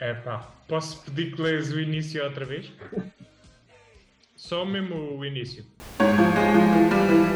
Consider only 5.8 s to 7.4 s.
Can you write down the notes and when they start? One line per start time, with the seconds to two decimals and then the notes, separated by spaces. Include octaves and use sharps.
6.00 G#2 C#5
6.18 F3
6.36 G#3
6.54 F3
6.73 E3
6.91 G3
7.09 E3